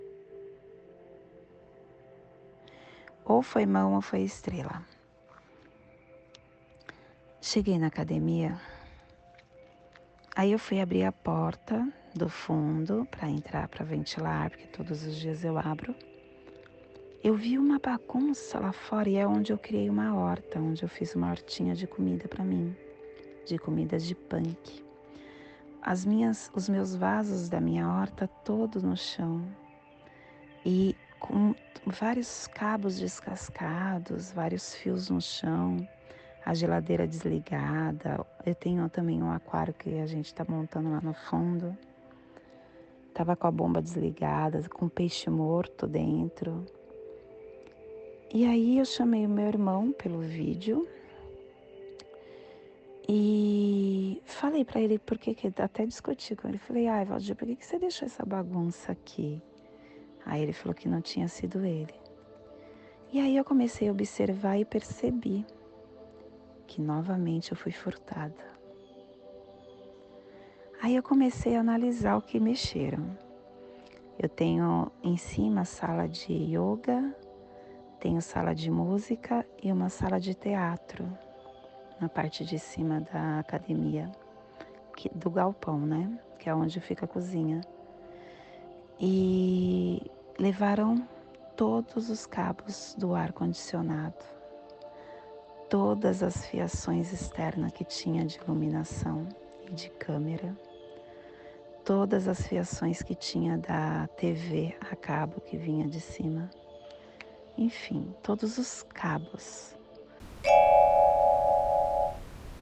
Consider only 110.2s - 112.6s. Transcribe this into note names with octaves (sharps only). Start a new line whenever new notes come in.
C#5 D5 E5 F#5 G#5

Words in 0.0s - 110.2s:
ou foi mão ou foi estrela. Cheguei na academia Aí eu fui abrir a porta do fundo para entrar para ventilar, porque todos os dias eu abro. Eu vi uma bagunça lá fora e é onde eu criei uma horta, onde eu fiz uma hortinha de comida para mim, de comidas de punk. As minhas, os meus vasos da minha horta todos no chão e com vários cabos descascados, vários fios no chão a geladeira desligada. Eu tenho também um aquário que a gente está montando lá no fundo. Tava com a bomba desligada, com peixe morto dentro. E aí eu chamei o meu irmão pelo vídeo e falei para ele porque que até discuti com ele. Falei, ai, Valdir, por que, que você deixou essa bagunça aqui? Aí ele falou que não tinha sido ele. E aí eu comecei a observar e percebi que novamente eu fui furtada. Aí eu comecei a analisar o que mexeram. Eu tenho em cima sala de yoga, tenho sala de música e uma sala de teatro na parte de cima da academia, que, do galpão, né? Que é onde fica a cozinha. E levaram todos os cabos do ar condicionado todas as fiações externas que tinha de iluminação e de câmera, todas as fiações que tinha da TV a cabo que vinha de cima, enfim, todos os cabos.